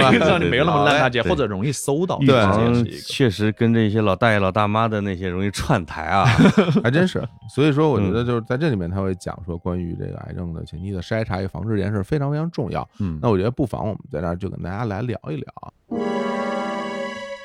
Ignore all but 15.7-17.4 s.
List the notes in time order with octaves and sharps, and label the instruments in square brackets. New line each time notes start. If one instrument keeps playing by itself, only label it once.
[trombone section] E2 E3 G3 [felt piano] G#3 A#3 [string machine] C#5 B5